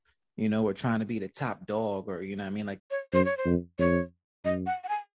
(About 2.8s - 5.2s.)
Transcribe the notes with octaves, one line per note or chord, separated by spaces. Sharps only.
C#5
F#2 C5
C#5
C5
F2
F2 C#5
F#2 D#5
F#5
F#5
G#5